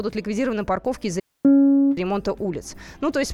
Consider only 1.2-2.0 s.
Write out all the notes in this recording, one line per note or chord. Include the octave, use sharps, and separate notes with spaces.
C#4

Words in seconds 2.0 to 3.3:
ремонта улиц. Ну, то есть